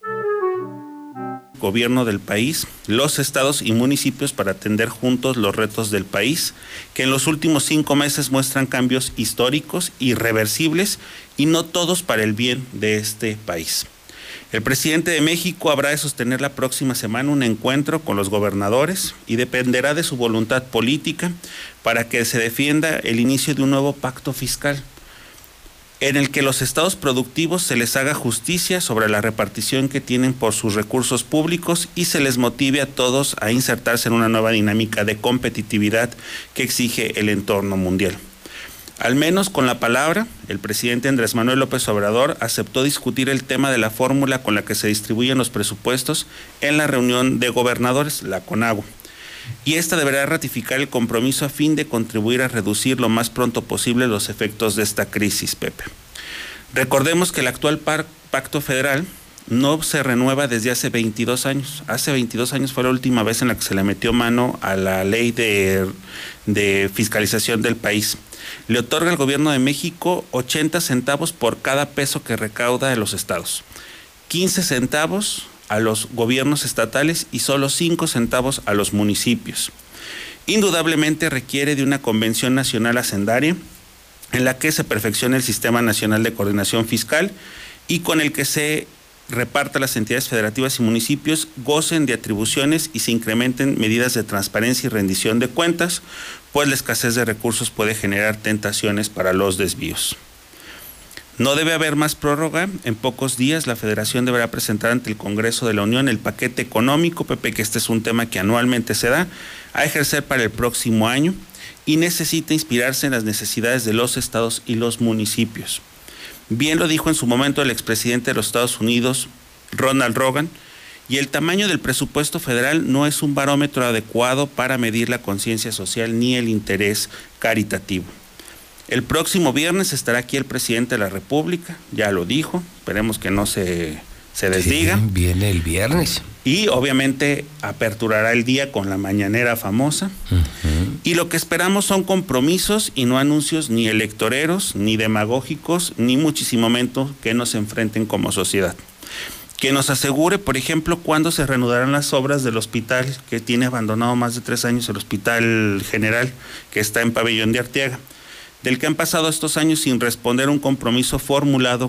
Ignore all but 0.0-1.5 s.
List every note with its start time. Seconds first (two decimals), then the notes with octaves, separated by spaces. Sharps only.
0.03 B2 G3 A4
0.22 G#4
0.39 F#4
0.57 B2 G3 D4
1.12 B2 G3 C4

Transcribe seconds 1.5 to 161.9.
gobierno del país, los estados y municipios para atender juntos los retos del país, que en los últimos cinco meses muestran cambios históricos, irreversibles y no todos para el bien de este país. El presidente de México habrá de sostener la próxima semana un encuentro con los gobernadores y dependerá de su voluntad política para que se defienda el inicio de un nuevo pacto fiscal en el que los estados productivos se les haga justicia sobre la repartición que tienen por sus recursos públicos y se les motive a todos a insertarse en una nueva dinámica de competitividad que exige el entorno mundial. Al menos con la palabra, el presidente Andrés Manuel López Obrador aceptó discutir el tema de la fórmula con la que se distribuyen los presupuestos en la reunión de gobernadores, la CONAGO. Y esta deberá ratificar el compromiso a fin de contribuir a reducir lo más pronto posible los efectos de esta crisis, Pepe. Recordemos que el actual pacto federal no se renueva desde hace 22 años. Hace 22 años fue la última vez en la que se le metió mano a la ley de, de fiscalización del país le otorga al gobierno de México 80 centavos por cada peso que recauda de los estados, 15 centavos a los gobiernos estatales y solo 5 centavos a los municipios. Indudablemente requiere de una convención nacional hacendaria en la que se perfeccione el Sistema Nacional de Coordinación Fiscal y con el que se reparta las entidades federativas y municipios gocen de atribuciones y se incrementen medidas de transparencia y rendición de cuentas, pues la escasez de recursos puede generar tentaciones para los desvíos. No debe haber más prórroga. En pocos días la Federación deberá presentar ante el Congreso de la Unión el paquete económico, Pepe, que este es un tema que anualmente se da, a ejercer para el próximo año y necesita inspirarse en las necesidades de los estados y los municipios. Bien lo dijo en su momento el expresidente de los Estados Unidos, Ronald Reagan, y el tamaño del presupuesto federal no es un barómetro adecuado para medir la conciencia social ni el interés caritativo. El próximo viernes estará aquí el presidente de la República, ya lo dijo, esperemos que no se, se desdiga. Viene el viernes. Y obviamente aperturará el día con la mañanera famosa. Y lo que esperamos son compromisos y no anuncios ni electoreros, ni demagógicos, ni muchísimo menos que nos enfrenten como sociedad. Que nos asegure, por ejemplo, cuándo se reanudarán las obras del hospital que tiene abandonado más de tres años, el Hospital General, que está en Pabellón de Arteaga, del que han pasado estos años sin responder un compromiso formulado